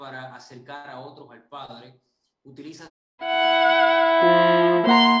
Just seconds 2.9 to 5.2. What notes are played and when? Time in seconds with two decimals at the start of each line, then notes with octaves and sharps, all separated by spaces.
3.26 E4 F#5
4.23 F3 F4
4.87 A#3 F#5 A#5 C6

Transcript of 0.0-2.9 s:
para acercar a otros al Padre, utiliza